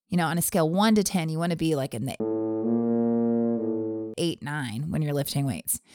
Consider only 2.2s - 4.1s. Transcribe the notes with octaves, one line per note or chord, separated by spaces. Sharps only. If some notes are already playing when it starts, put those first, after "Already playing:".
Already playing: A2
A#2
A2